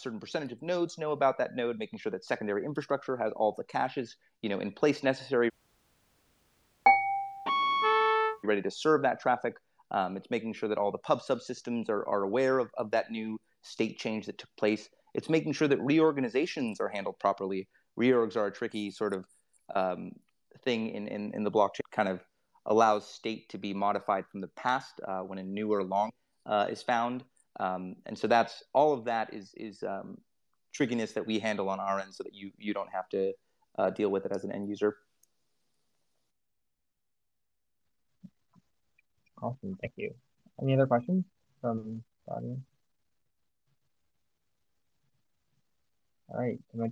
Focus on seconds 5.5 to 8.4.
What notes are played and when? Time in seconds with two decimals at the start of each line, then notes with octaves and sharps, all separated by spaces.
6.86 G5
7.46 C#6
7.84 A4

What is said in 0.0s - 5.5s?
certain percentage of nodes know about that node making sure that secondary infrastructure has all the caches you know in place necessary